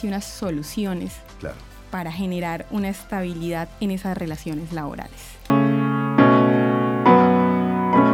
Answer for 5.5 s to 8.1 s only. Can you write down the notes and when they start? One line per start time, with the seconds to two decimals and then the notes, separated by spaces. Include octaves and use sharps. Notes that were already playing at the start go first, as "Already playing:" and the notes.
Already playing: C#3 A3 C#4
6.18 B2 A3 C#4
7.06 F#2 F#3 B3 B5
7.93 B2 A3 C#4 B5